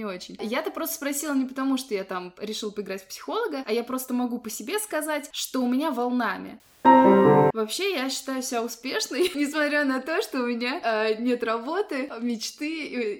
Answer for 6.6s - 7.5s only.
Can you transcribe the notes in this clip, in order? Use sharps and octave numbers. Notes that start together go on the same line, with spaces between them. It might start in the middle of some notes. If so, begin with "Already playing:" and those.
C4 A#5
G3
D3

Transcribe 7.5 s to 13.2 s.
Вообще, я считаю себя успешной, несмотря на то, что у меня э, нет работы, мечты,